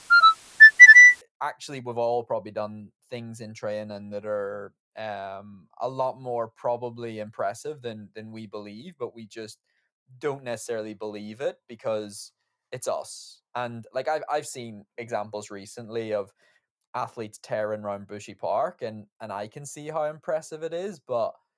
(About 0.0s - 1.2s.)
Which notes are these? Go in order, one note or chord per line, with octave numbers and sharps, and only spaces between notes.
F6
E6
A6
B6
A6
B6